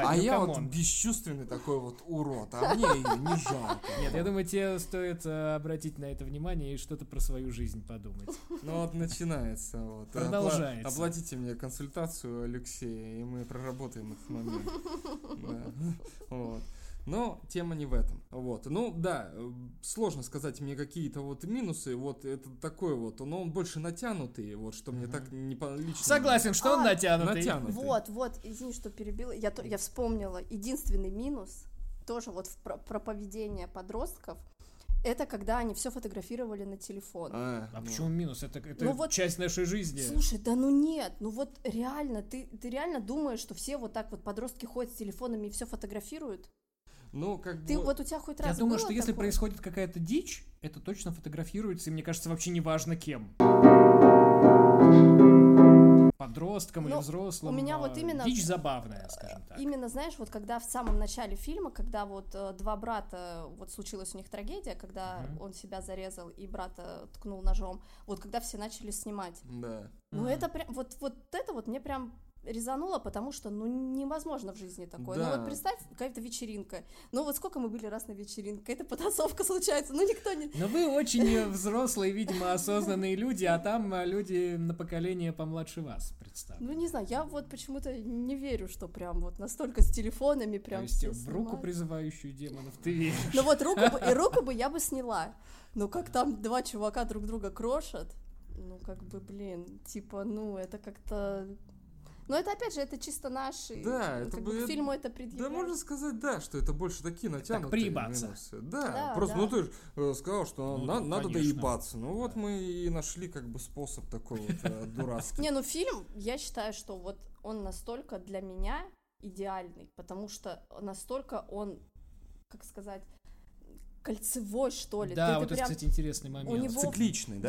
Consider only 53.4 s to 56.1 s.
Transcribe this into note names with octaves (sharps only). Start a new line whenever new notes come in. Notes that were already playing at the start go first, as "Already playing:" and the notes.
Already playing: B2 G3 A#3 D#4 F#4
B2 G3 A#3 D#4 F#4
B2 G3 A#3 D#4 F#4
B2 G3 A#3 D#4 F#4
E3 G3 C4 E4
E3 G3 C4 E4
E3 G3 C4 E4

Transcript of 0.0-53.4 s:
а ну, я вот бесчувственный такой вот урод, а мне ее не жалко. Нет, я думаю, тебе стоит э, обратить на это внимание и что-то про свою жизнь подумать. Ну вот начинается. Вот. Продолжается. Опла- Оплатите мне консультацию, Алексея, и мы проработаем этот момент. Вот. Но тема не в этом. Вот. Ну да, э, сложно сказать мне какие-то вот минусы. Вот это такой вот, но он больше натянутый, вот что мне так не по лично. Согласен, что он А, натянутый. натянутый. Вот, вот, извини, что перебила. Я, то- я вспомнила. Единственный минус, тоже вот в про, про поведение подростков, это когда они все фотографировали на телефон. А ну. почему минус? Это, это Ну вот- часть нашей жизни. Слушай, да ну нет, ну вот реально, ты, ты реально думаешь, что все вот так вот подростки ходят с телефонами и все фотографируют? Ну, как Ты бы... вот у тебя хоть Я раз думаю, было что если такое? происходит какая-то дичь, это точно фотографируется, и мне кажется, вообще не важно кем.